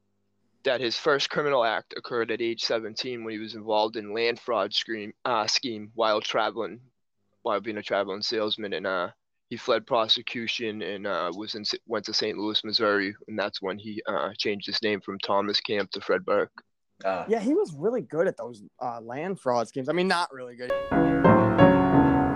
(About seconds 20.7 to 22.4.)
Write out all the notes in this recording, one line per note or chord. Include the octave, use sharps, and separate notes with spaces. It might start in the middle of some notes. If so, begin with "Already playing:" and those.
Already playing: C#5
C#2 C#3 E3
A#1 A2 F#3 C5
D2 C#3 F#3 C#5
E1 D2 C#3 E3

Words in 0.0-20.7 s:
that his first criminal act occurred at age 17 when he was involved in land fraud scheme, uh, scheme while traveling, while being a traveling salesman, and uh, he fled prosecution and uh, was in went to St. Louis, Missouri, and that's when he uh, changed his name from Thomas Camp to Fred Burke. Ah, yeah, he was really good at those uh, land fraud schemes. I mean, not really good.